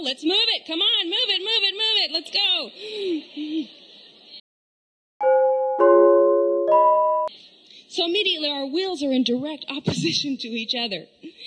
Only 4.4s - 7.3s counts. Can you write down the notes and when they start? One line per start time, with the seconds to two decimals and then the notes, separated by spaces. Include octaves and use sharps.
5.21 C5 G#5
5.79 F4 G#4 C#5 C6
6.68 D#5 B5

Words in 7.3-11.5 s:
So immediately our wills are in direct opposition to each other.